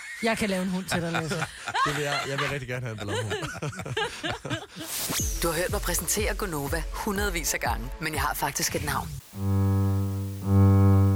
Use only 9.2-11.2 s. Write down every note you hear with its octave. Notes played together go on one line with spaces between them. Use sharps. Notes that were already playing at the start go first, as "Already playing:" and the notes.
G2
G2